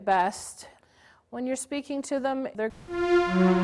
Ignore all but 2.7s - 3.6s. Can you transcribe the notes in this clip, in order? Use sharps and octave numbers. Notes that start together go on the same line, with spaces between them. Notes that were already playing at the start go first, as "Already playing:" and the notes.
F4
F#3